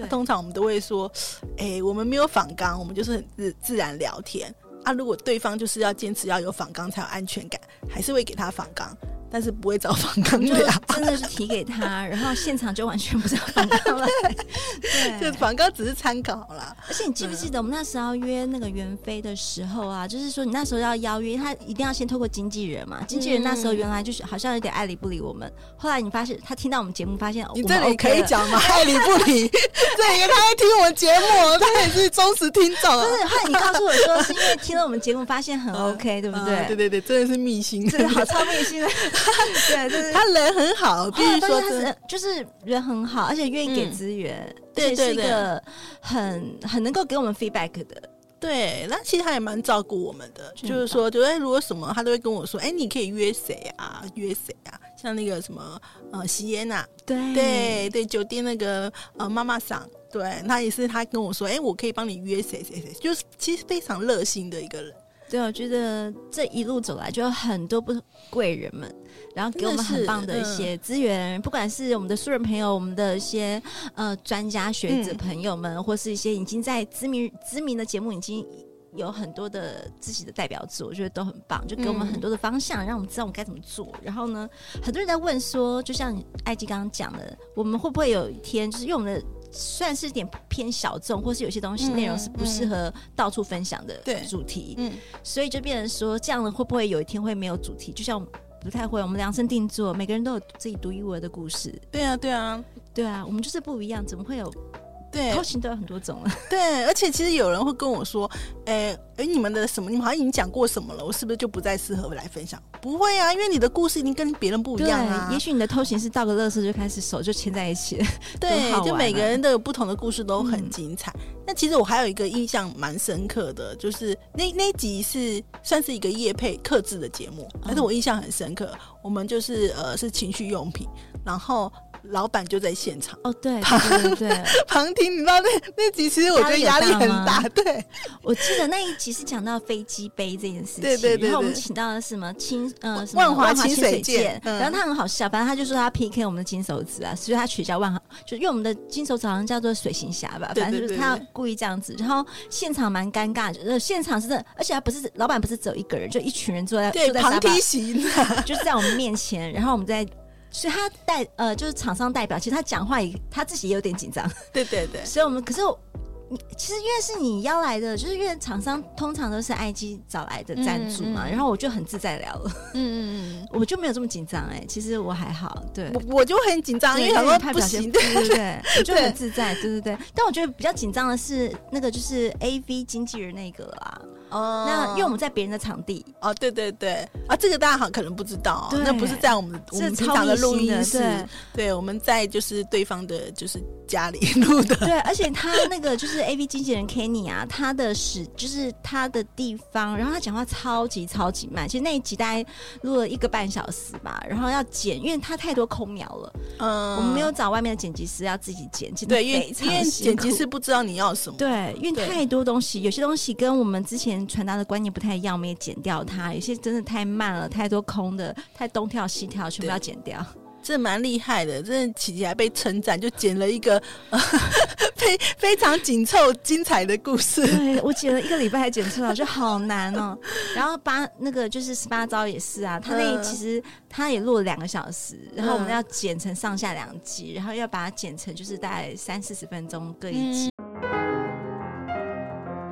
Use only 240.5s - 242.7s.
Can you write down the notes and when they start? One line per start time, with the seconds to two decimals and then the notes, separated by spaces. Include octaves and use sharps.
240.59 G#3
240.75 F2
240.82 B4
240.92 D#3 G#4
241.09 C3
241.26 G#3
241.43 C3
241.60 F2
241.78 F2
241.88 F5
241.95 G3 D#5
242.12 C3
242.30 F2
242.46 F3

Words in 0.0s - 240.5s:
那对通常我们都会说：“哎、欸，我们没有仿纲，我们就是很自自然聊天。”啊，如果对方就是要坚持要有仿钢才有安全感，还是会给他仿钢。但是不会找访纲的，真的是提给他， 然后现场就完全不知道访纲了。对，就访纲只是参考啦。而且你记不记得我们那时候约那个袁飞的时候啊，就是说你那时候要邀约他，一定要先透过经纪人嘛。经纪人那时候原来就是好像有点爱理不理我们。后来你发现他听到我们节目，发现你这里可以讲吗？爱理不理， 这里他会听我们节目，他也是忠实听众。不是，后来你告诉我说是因为听了我们节目，发现很 OK，对不对？对对对，真的是秘辛，真的好超秘辛的。对，就是他人很好，必须说他是就是人很好，而且愿意给资源，对，是一个 很很能够给我们 feedback 的。对，那其实他也蛮照顾我们的，就是说，就哎，如果什么，他都会跟我说，哎，你可以约谁啊？约谁啊？像那个什么呃，席耶娜，对对对，酒店那个呃妈妈桑，对，他也是他跟我说，哎，我可以帮你约谁谁谁，就是其实非常热心的一个人。对，我觉得这一路走来，就有很多不贵人们，然后给我们很棒的一些资源，嗯、不管是我们的素人朋友，我们的一些呃专家学者朋友们，嗯、或是一些已经在知名知名的节目已经有很多的自己的代表作，我觉得都很棒，就给我们很多的方向，嗯、让我们知道我们该怎么做。然后呢，很多人在问说，就像艾姬刚刚讲的，我们会不会有一天，就是用我们的。算是点偏小众，或是有些东西内容是不适合到处分享的主题，嗯，嗯，所以就变成说，这样的会不会有一天会没有主题？就像不太会，我们量身定做，每个人都有自己独一无二的故事。对啊，对啊，对啊，我们就是不一样，怎么会有对，偷情都有很多种了。对，而且其实有人会跟我说，哎哎，你们的什么？你们好像已经讲过什么了？我是不是就不再适合来分享？不会啊，因为你的故事已经跟别人不一样啊。也许你的偷情是到个乐色就开始手就牵在一起了。对，就每个人都有不同的故事，都很精彩。嗯、那其实我还有一个印象蛮深刻的，就是那那集是算是一个夜配克制的节目，但是我印象很深刻。我们就是呃是情趣用品，然后。老板就在现场哦，对对对对， 旁听，你知道那那集其实我觉得压力很大。对，我记得那一集是讲到飞机杯这件事情，对对对。然后我们请到了什么清呃什么万华清水剑，然后他很好笑，反正他就说他 PK 我们的金手指啊，所以他取消万华，就因为我们的金手指好像叫做水行侠吧，反正就是他故意这样子。然后现场蛮尴尬，呃，现场是，而且他不是老板，不是只有一个人，就一群人坐在坐在旁听席，就是在我们面前，然后我们在。所以他代呃，就是厂商代表，其实他讲话也他自己也有点紧张。对对对。所以我们可是我，你其实越是你邀来的，就是越厂商通常都是 IG 找来的赞助嘛，嗯嗯，然后我就很自在聊了。嗯嗯嗯， 我就没有这么紧张哎，其实我还好。对，我我就很紧张，因为很多拍不行。对对 对，我就很自在。对对对。但我觉得比较紧张的是那个就是 AV 经纪人那个啦。哦，那因为我们在别人的场地哦，对对对，啊，这个大家好可能不知道，那不是在我们我们平常的录音室，对，我们在就是对方的就是家里录的，对，而且他那个就是 AV 经纪人 Kenny 啊，他的是就是他的地方，然后他讲话超级超级慢，其实那一集大概 录了一个半小时吧，然后要剪，因为他太多空秒了，嗯，我们没有找外面的剪辑师，要自己剪，对，因为因为剪辑师不知道你要什么，对，因为太多东西，有些东西跟我们之前。传达的观念不太一样，我们也剪掉它。有些真的太慢了，太多空的，太东跳西跳，全部要剪掉。这蛮厉害的，真的琪琪还被称赞，就剪了一个、 呃、非非常紧凑、精彩的故事。对，我剪了一个礼拜还剪出来，我觉得好难哦。然后八那个就是十八招也是啊，他那其实他也录了两个小时，然后我们要剪成上下两集，然后要把它剪成就是大概三四十分钟各一集。